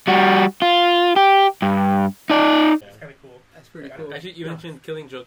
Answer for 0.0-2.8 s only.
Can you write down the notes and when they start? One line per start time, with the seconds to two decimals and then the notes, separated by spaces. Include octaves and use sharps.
0.07 G3 F#4
0.62 F4
1.16 G4
1.62 G2
2.30 D#4 D5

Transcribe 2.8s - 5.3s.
it's kind of cool. That's pretty Yeah. cool. Actually, you mentioned Killing Joke.